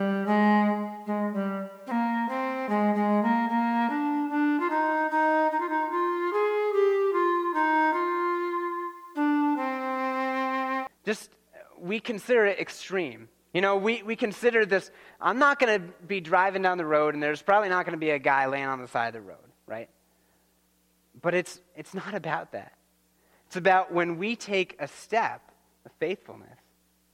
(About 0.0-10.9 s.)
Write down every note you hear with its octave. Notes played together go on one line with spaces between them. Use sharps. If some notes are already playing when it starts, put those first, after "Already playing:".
Already playing: G3
G#3
G#3
G3
C4
A#3
C4
G#3
G#3
A#3
A#3
D4
D4
F4
D#4
D#4
D#4
F4
D#4
F4
G#4
G4
F4
D#4
F4
D4
C4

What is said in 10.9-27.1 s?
just we consider it extreme. You know, we, we consider this, I'm not going to be driving down the road and there's probably not going to be a guy laying on the side of the road, right? But it's, it's not about that. It's about when we take a step of faithfulness.